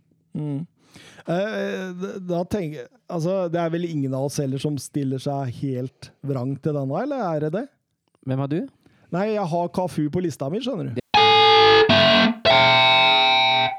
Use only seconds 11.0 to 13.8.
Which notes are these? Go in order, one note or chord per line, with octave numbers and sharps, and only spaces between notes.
A4 G#5
A#3 E5
E5 G5